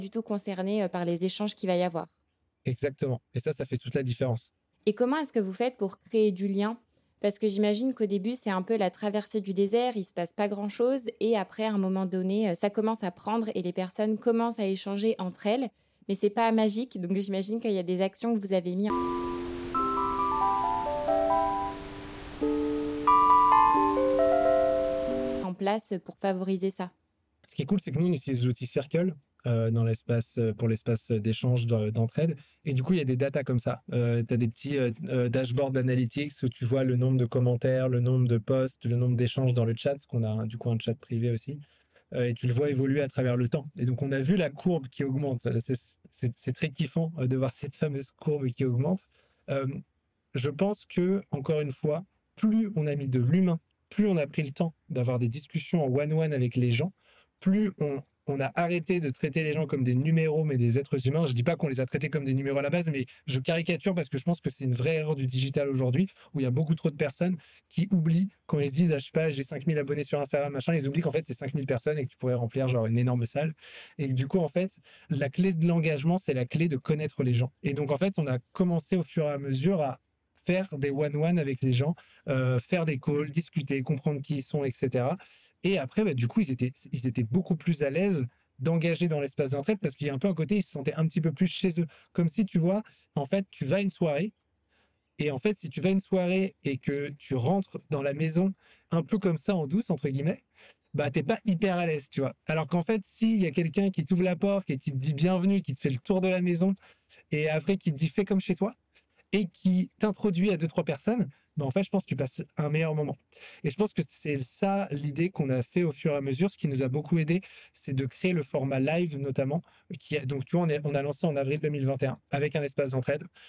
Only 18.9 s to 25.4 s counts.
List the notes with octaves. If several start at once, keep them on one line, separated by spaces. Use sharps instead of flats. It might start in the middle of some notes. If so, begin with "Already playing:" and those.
Already playing: C4 F4 A4 B5 D6
C4 E4 G4 C6 E6
B5 D6
B5 D6
A5
G5 B5
F5 A5
D5 F5
D4 G4 E5 G5
G5 B5
D4 A4
B5 D6
B5 D6
A5 C6
D4 G4
C5
E5
F5
C5 E5
B3 D4 G4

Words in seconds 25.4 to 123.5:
en place pour favoriser ça. Ce qui est cool, c'est que nous, on utilise l'outil Circle euh, dans l'espace euh, pour l'espace d'échange d'entraide. Et du coup, il y a des datas comme ça. Euh, tu as des petits euh, dashboards d'analytics où tu vois le nombre de commentaires, le nombre de posts, le nombre d'échanges dans le chat, parce qu'on a du coup un chat privé aussi. et tu le vois évoluer à travers le temps. Et donc, on a vu la courbe qui augmente. C'est très kiffant de voir cette fameuse courbe qui augmente. je pense que, encore une fois, plus on a mis de l'humain, plus on a pris le temps d'avoir des discussions en one-one avec les gens, plus on, on a arrêté de traiter les gens comme des numéros, mais des êtres humains. Je dis pas qu'on les a traités comme des numéros à la base, mais je caricature parce que je pense que c'est une vraie erreur du digital aujourd'hui, où il y a beaucoup trop de personnes qui oublient quand ils se disent, ah, je sais pas, j'ai 5000 abonnés sur Instagram, machin, ils oublient qu'en fait, c'est 5000 personnes et que tu pourrais remplir genre une énorme salle. Et du coup, en fait, la clé de l'engagement, c'est la clé de connaître les gens. Et donc, en fait, on a commencé au fur et à mesure à faire des one-one avec les gens, euh, faire des calls, discuter, comprendre qui ils sont, etc. Et après, bah, du coup, ils étaient, ils étaient beaucoup plus à l'aise d'engager dans l'espace d'entraide parce qu'il y a un peu un côté, ils se sentaient un petit peu plus chez eux. Comme si tu vois, en fait, tu vas à une soirée. Et en fait, si tu vas à une soirée et que tu rentres dans la maison un peu comme ça en douce, entre guillemets, bah, t'es pas hyper à l'aise, tu vois. Alors qu'en fait, s'il y a quelqu'un qui t'ouvre la porte et qui te dit bienvenue, qui te fait le tour de la maison et après qui te dit fais comme chez toi, et qui t'introduit à deux trois personnes, ben en fait, je pense que tu passes un meilleur moment. Et je pense que c'est ça l'idée qu'on a fait au fur et à mesure. Ce qui nous a beaucoup aidé, c'est de créer le format live notamment. Qui a, donc tu vois, on, a lancé en avril 2021 avec un espace d'entraide.